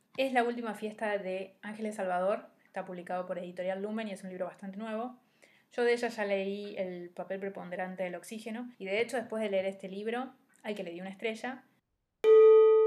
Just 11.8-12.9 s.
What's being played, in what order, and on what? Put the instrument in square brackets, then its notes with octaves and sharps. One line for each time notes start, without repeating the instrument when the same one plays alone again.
[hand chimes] A4